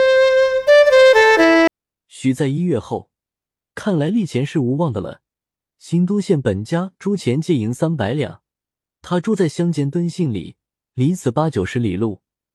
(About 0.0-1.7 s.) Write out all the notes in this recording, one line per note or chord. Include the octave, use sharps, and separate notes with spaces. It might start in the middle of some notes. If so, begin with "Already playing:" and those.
Already playing: C5
D5
D5
C5
A4
E4